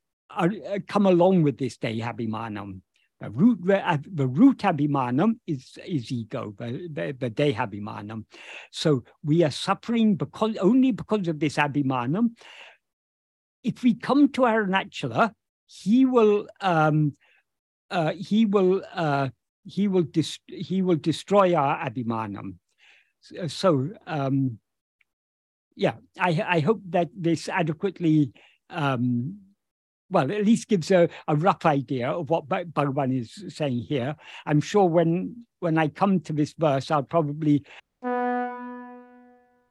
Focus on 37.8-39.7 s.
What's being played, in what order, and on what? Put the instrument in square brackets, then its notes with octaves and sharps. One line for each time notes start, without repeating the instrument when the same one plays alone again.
[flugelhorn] B3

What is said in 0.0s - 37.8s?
are, uh, come along with this day dehabhimanam. The root, the root abhimanam is, is ego, the, the, the. So we are suffering because only because of this abhimanam. If we come to Arunachala, he will um, uh, he will uh, he will he will destroy our abhimanam. So um, yeah, I I hope that this adequately um, well, at least gives a, a rough idea of what Bhagavan is saying here. I'm sure when when I come to this verse, I'll probably